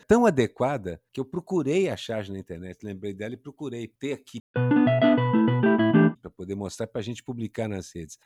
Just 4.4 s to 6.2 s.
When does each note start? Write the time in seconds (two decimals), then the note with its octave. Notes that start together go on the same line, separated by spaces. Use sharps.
4.56 B2 B4
4.71 D4
4.76 B3
4.86 B2 E5
5.02 B3 D4 E5
5.17 B2 B4
5.33 A3 E4
5.47 B2 B4
5.63 A3 E4 G4
5.78 A2 E4
5.93 E3 A3 D4 G4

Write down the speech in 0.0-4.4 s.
Tão adequada que eu procurei a charge na internet, lembrei dela e procurei ter aqui